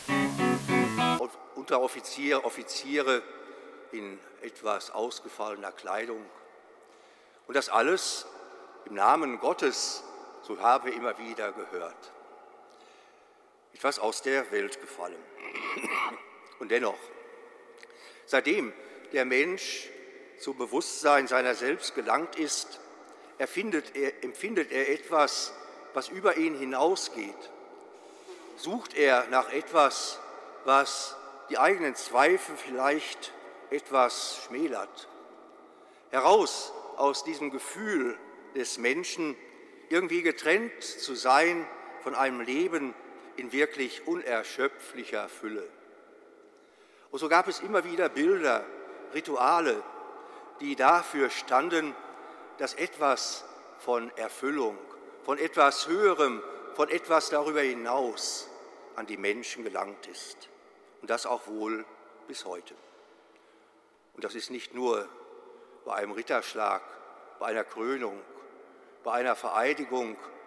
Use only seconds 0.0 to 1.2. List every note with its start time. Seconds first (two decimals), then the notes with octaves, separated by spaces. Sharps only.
0.09 C#3 G3 C#4
0.23 C#2
0.38 C#3 F#3 B3
0.52 C#2
0.68 C#3 F#3 B3
0.82 A2
0.97 E3 B3 E4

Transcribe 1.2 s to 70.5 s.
Unteroffizier, Offiziere in etwas ausgefallener Kleidung. Und das alles im Namen Gottes, so habe ich immer wieder gehört. Etwas aus der Welt gefallen. Und dennoch, seitdem der Mensch zum Bewusstsein seiner selbst gelangt ist, er, empfindet er etwas, was über ihn hinausgeht. Sucht er nach etwas, was die eigenen Zweifel vielleicht etwas schmälert. Heraus aus diesem Gefühl des Menschen, irgendwie getrennt zu sein von einem Leben in wirklich unerschöpflicher Fülle. Und so gab es immer wieder Bilder, Rituale, die dafür standen, dass etwas von Erfüllung, von etwas Höherem, von etwas darüber hinaus an die Menschen gelangt ist. Und das auch wohl bis heute. Und das ist nicht nur bei einem Ritterschlag, bei einer Krönung, bei einer Vereidigung